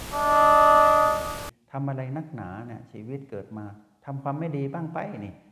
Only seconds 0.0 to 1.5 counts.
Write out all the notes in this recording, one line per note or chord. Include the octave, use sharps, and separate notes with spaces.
D4 D#5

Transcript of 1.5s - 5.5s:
ทำอะไรนักหนาเนี่ยชีวิตเกิดมาทำความไม่ดีบ้างไปนี่